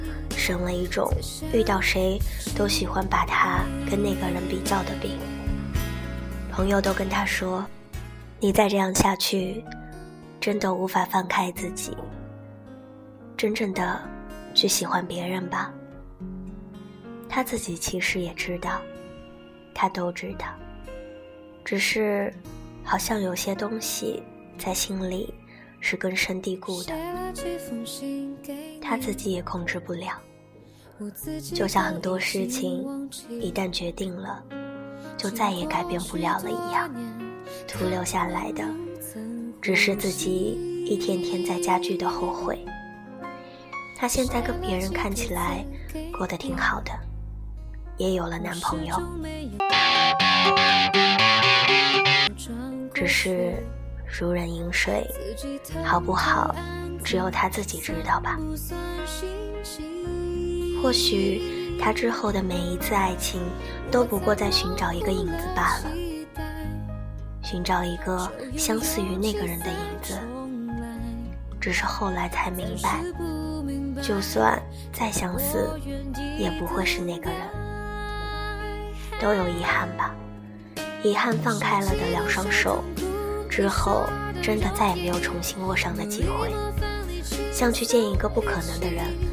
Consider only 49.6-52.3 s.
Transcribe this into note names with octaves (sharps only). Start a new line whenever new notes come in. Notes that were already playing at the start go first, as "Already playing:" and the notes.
Already playing: G4
F#2 C#5
E2
G5
F#2 C#5
G4
F#2
G5
G2 G4
A2 C#5
B2 G4
C#3 G4
G4
C#3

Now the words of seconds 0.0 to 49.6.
生了一种遇到谁都喜欢把他跟那个人比较的病。朋友都跟他说：“你再这样下去，真的无法放开自己，真正的去喜欢别人吧。”他自己其实也知道，他都知道，只是好像有些东西在心里是根深蒂固的，他自己也控制不了。就像很多事情一旦决定了，就再也改变不了了一样，徒留下来的只是自己一天天在加剧的后悔。他现在跟别人看起来过得挺好的。也有了男朋友，